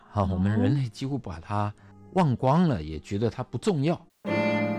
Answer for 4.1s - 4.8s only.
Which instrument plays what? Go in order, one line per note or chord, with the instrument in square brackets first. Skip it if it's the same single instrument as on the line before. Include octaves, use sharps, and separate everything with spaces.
[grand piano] A2 F3 G#3 [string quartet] D4